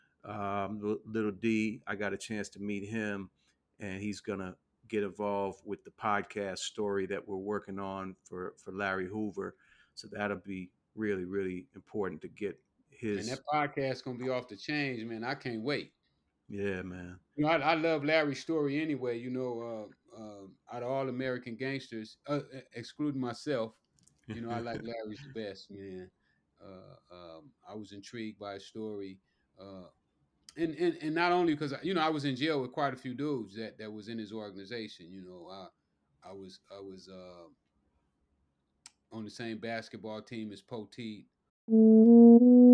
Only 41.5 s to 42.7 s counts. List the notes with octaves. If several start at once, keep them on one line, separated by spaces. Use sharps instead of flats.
A3
A#3
B3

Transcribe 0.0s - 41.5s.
um, little D. I got a chance to meet him, and he's gonna get involved with the podcast story that we're working on for for Larry Hoover. So that'll be really really important to get his. and that podcast gonna be off the change, man. I can't wait. Yeah, man. You know, I, I love Larry's story anyway. You know, uh, uh, out of all American gangsters, uh, excluding myself, you know, I like Larry's the best, man. Uh, um, I was intrigued by his story, uh, and, and and not only because you know I was in jail with quite a few dudes that that was in his organization. You know, I I was I was uh, on the same basketball team as Poteet,